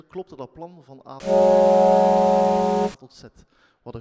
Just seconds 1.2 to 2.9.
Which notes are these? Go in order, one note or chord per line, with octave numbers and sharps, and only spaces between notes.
F#3 G#3